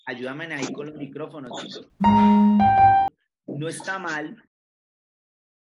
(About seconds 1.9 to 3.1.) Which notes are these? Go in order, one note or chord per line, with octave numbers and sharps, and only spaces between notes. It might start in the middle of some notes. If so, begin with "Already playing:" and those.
G3
G#3 A#5
G5
G5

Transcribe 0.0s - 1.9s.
Ayúdame ahí con los micrófonos.